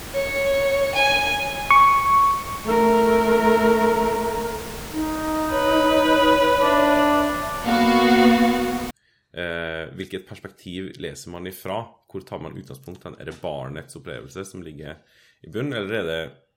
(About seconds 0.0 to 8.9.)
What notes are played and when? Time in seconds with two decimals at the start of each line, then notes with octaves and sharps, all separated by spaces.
0.14 C#5
0.95 G#5
1.70 C#6
2.65 A3 A#4
4.92 D#4
5.51 B4 C#5
6.61 D4 E5
7.65 A#3 B3 F#4 F5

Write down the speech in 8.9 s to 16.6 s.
eh, Hvilket perspektiv leser man ifra? Hvor tar man utgangspunkt? Er det barnets opplevelse som ligger i bunnen, eller er det